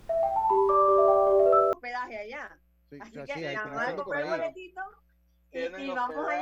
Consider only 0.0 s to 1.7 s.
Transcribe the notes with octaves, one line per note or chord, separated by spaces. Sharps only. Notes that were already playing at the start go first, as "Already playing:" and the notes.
E5
G5
A5
G4 B5
D5 D6
G4 D5
E5
D5 G5
G4 D5
E5
B4 D5
E6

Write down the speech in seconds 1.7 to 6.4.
hospedaje allá. Sí, Así que sí, nada comprar el boletito y, y vamos a